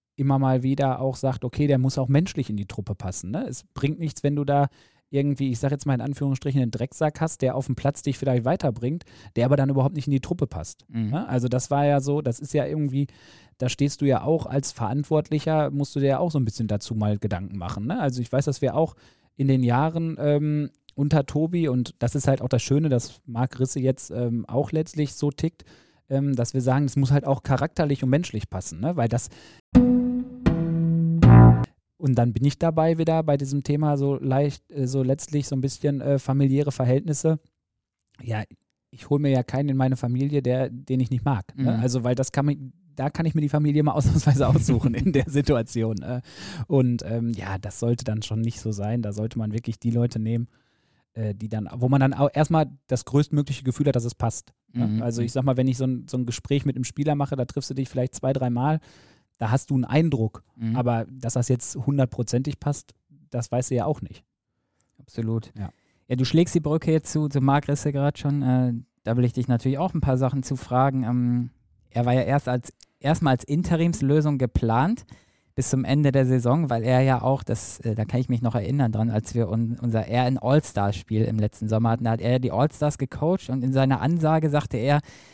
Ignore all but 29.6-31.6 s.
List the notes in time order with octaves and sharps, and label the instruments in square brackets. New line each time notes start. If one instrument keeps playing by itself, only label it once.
[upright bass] B3
E3
A#1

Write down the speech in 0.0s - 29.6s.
immer mal wieder auch sagt, okay, der muss auch menschlich in die Truppe passen. Ne? Es bringt nichts, wenn du da irgendwie, ich sage jetzt mal in Anführungsstrichen, einen Drecksack hast, der auf dem Platz dich vielleicht weiterbringt, der aber dann überhaupt nicht in die Truppe passt. Mhm. Ne? Also das war ja so, das ist ja irgendwie, da stehst du ja auch als Verantwortlicher, musst du dir ja auch so ein bisschen dazu mal Gedanken machen. Ne? Also ich weiß, dass wir auch in den Jahren ähm, unter Tobi und das ist halt auch das Schöne, dass Marc Risse jetzt ähm, auch letztlich so tickt, ähm, dass wir sagen, es muss halt auch charakterlich und menschlich passen, ne? weil das